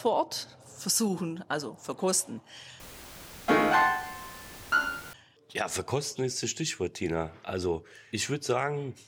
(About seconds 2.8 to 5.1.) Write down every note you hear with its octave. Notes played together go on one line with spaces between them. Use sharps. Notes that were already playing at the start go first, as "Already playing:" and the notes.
D#3 G#3 A3 C#4 F4
F#5 G5 A5 C6
F6 F#6